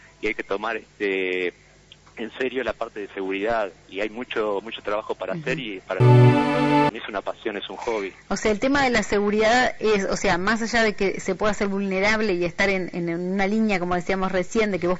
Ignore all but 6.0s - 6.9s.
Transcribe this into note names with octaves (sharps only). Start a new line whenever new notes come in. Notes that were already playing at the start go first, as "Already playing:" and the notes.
Already playing: B2 D3 B3 D4 A4